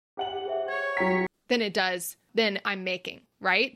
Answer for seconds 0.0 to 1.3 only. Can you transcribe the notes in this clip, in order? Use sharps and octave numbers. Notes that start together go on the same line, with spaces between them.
G4 F#5 F#7
G#4 C5 E5
C#5 G#6
F#3 F#5 G5 A#5 B6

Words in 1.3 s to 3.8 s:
than it does than I'm making, right?